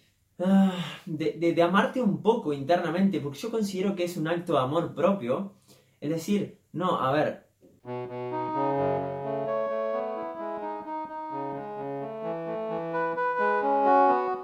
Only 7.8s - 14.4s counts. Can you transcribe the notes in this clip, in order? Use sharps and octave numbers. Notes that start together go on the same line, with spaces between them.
B2
B2
D#4
C#3
F#2
C#3
A3
C#5
A3
B3
E4
G#3
D#4
D#4
D#4
C#3
G#3
C#3
A3
E3
A3
E3
B4
B4
G#3
C#4
F#4
B3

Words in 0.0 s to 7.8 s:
ah, de, amarte un poco internamente, porque yo considero que es un acto de amor propio, es decir, no, a ver,